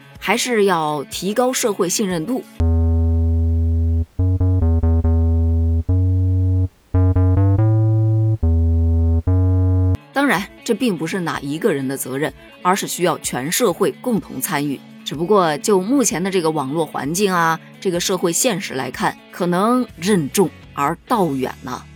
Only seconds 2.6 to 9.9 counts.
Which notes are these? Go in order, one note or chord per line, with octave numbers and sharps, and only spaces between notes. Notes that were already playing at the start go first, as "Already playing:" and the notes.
Already playing: E2
F#2
F#2
E2
E2
E2
F#2
F#2
F#2
G2
A2
E2
F#2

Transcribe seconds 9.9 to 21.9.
当然，这并不是哪一个人的责任，而是需要全社会共同参与。只不过就目前的这个网络环境啊，这个社会现实来看，可能任重而道远呢。